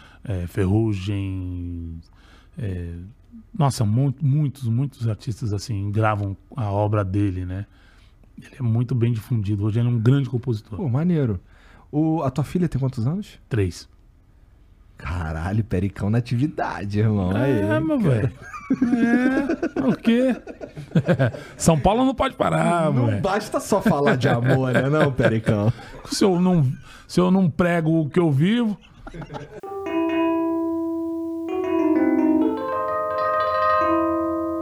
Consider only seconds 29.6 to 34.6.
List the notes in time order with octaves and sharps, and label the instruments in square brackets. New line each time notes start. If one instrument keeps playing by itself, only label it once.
[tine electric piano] G4
E4
E4
F#4
E4
D#4
C4
D#4
A4
C5
C5
D#5
D#5
C5
D#5
C5
D#5
C5
D#5
C5
D#5
C5
E4